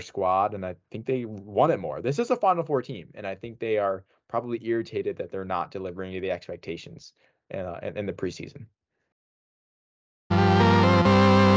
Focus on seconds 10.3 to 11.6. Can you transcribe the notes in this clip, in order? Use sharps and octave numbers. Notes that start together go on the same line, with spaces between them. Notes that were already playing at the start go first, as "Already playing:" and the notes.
Already playing: G2 F3
G4
A#3 A#4
C4 C5
G2 G3 C4 C5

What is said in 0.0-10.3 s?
squad, and I think they want it more. This is a Final Four team, and I think they are probably irritated that they're not delivering to the expectations uh, in, the preseason.